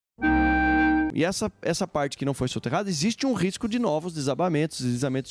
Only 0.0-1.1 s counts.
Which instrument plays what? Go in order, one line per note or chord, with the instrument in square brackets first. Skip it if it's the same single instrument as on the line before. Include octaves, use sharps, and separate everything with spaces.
[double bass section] C2 A#3 [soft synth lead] D#4 [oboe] G5